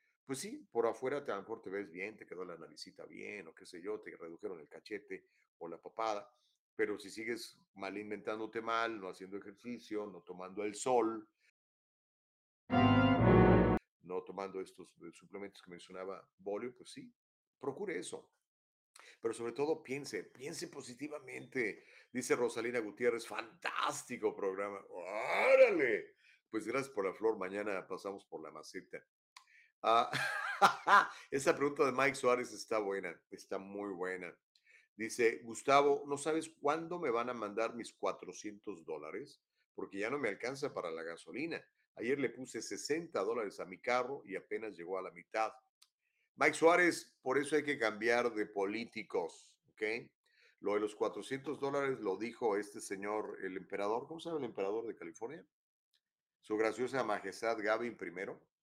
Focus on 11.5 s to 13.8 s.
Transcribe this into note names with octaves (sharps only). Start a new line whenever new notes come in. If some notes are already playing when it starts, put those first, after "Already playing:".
G#1 C3 B3 C4 F5
A#1 E2 A2 D#3 F#3